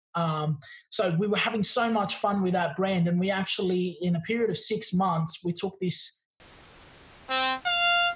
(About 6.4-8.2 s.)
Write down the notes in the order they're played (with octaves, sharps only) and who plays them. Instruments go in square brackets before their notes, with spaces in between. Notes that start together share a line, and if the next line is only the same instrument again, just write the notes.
[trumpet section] C4
F5